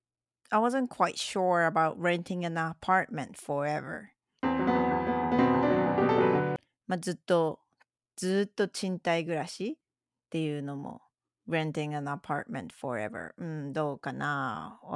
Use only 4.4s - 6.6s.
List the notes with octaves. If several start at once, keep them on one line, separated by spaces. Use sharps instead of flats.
E2 C4
F#3
B3
E2
E2
B3
E2
B3
B2 C4
E2
D4
F#3
B2
B2 G4
A4
F#3 B4
D3